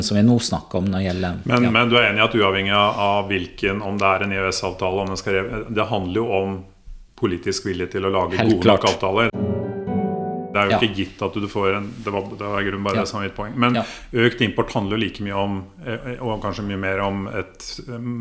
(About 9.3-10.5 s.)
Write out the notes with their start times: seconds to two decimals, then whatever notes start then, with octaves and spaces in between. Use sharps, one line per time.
9.33 F#2 A#2 G3 G#3
9.61 G3 G4
9.87 E3 F#3 G3 A3 B3 F#4